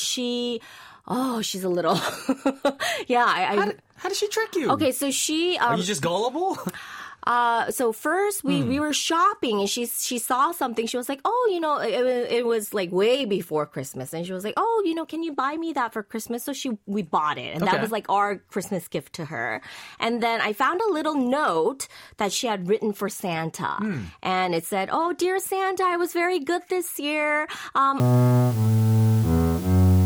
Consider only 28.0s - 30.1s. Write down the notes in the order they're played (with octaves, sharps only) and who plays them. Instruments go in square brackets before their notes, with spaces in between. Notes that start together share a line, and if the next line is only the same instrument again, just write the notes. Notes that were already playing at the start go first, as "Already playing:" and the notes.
Already playing: [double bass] B2
A2
E2
F#2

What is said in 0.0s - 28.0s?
she, oh, she's a little, yeah. I, I How, did, how does she trick you? okay, so she Are um, you just gullible? Uh, so first we, Hmm. we were shopping and she she saw something. She was like, oh, you know, it, it was like way before Christmas, and she was like, oh, you know, can you buy me that for Christmas? So she we bought it, and Okay. that was like our Christmas gift to her. And then I found a little note that she had written for Santa, Hmm. and it said, oh, dear Santa, I was very good this year. Um,